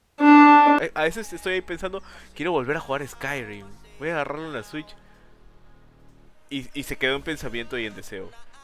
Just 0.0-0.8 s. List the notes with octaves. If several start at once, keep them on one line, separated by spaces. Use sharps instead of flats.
D4